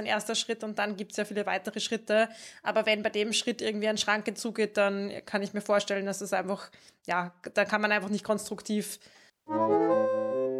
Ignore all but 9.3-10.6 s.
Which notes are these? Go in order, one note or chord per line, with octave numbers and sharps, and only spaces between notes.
A2 D#4
E4
E3 G#4
A4
A2 C5
A2
C3